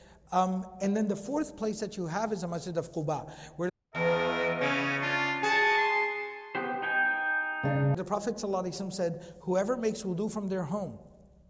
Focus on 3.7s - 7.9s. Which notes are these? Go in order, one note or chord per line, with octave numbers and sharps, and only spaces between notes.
E2 B3 A#4 D#5 E5
C#3 C#4
D4 F4 D5 A5
F#4 G#4 A5
C6
B3 G4 C5
D#4 G5 G#5
C#3 D4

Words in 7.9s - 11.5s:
the Prophet ﷺ said, Whoever makes wudu from their home